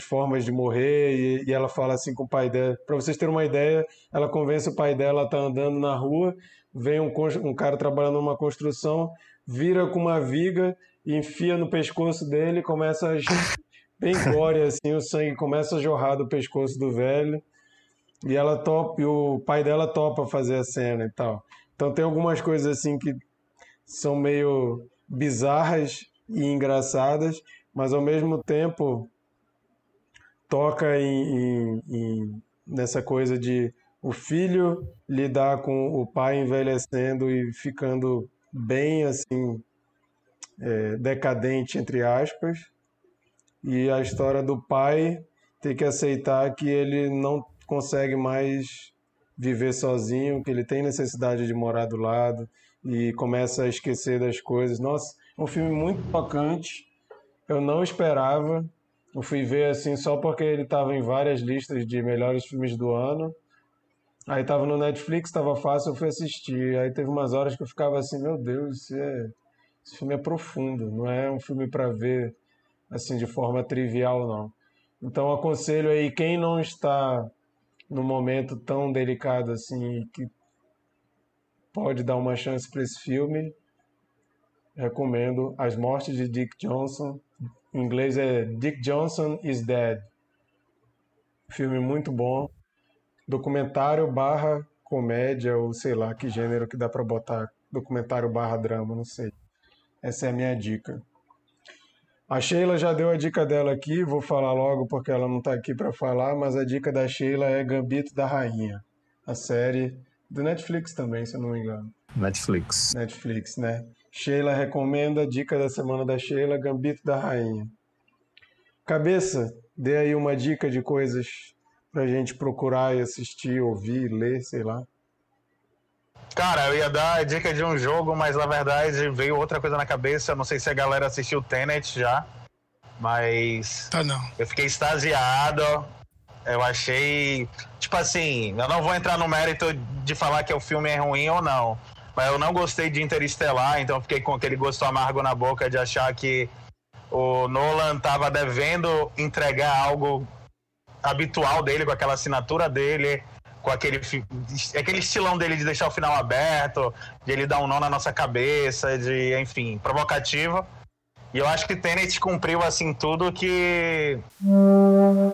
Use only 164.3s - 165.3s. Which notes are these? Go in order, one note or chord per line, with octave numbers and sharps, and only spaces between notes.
G3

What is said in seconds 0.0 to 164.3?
formas de morrer e, e ela fala assim com o pai dela. Para vocês terem uma ideia, ela convence o pai dela a tá andando na rua, vem um, um cara trabalhando numa construção, vira com uma viga, enfia no pescoço dele, começa a bem glória assim, o sangue começa a jorrar do pescoço do velho. E ela topa, e o pai dela topa fazer a cena e tal. Então tem algumas coisas assim que são meio bizarras e engraçadas, mas ao mesmo tempo toca em, em, em, nessa coisa de o filho lidar com o pai envelhecendo e ficando bem assim é, decadente entre aspas e a história do pai ter que aceitar que ele não consegue mais viver sozinho, que ele tem necessidade de morar do lado e começa a esquecer das coisas. Nossa, é um filme muito tocante eu não esperava. Eu fui ver assim só porque ele estava em várias listas de melhores filmes do ano. Aí estava no Netflix, estava fácil, eu fui assistir. Aí teve umas horas que eu ficava assim, meu Deus, é... esse filme é profundo, não é um filme para ver assim de forma trivial não. Então aconselho aí quem não está no momento tão delicado assim que pode dar uma chance para esse filme, recomendo As Mortes de Dick Johnson. Em inglês é Dick Johnson is Dead. Filme muito bom. Documentário barra comédia, ou sei lá que gênero que dá para botar. Documentário barra drama, não sei. Essa é a minha dica. A Sheila já deu a dica dela aqui, vou falar logo porque ela não está aqui para falar, mas a dica da Sheila é Gambito da Rainha, a série do Netflix também, se eu não me engano. Netflix. Netflix, né? Sheila recomenda, dica da semana da Sheila, Gambito da Rainha. Cabeça, dê aí uma dica de coisas pra gente procurar e assistir, ouvir, ler, sei lá? Cara, eu ia dar a dica de um jogo, mas na verdade veio outra coisa na cabeça. Eu não sei se a galera assistiu Tenet já, mas. Tá não. Eu fiquei extasiado. Eu achei. Tipo assim, eu não vou entrar no mérito de falar que o filme é ruim ou não. Mas eu não gostei de Interestelar, então fiquei com aquele gosto amargo na boca de achar que o Nolan tava devendo entregar algo habitual dele, com aquela assinatura dele, com aquele, aquele estilão dele de deixar o final aberto, de ele dar um nó na nossa cabeça, de, enfim, provocativo. E eu acho que Tenet cumpriu, assim, tudo que,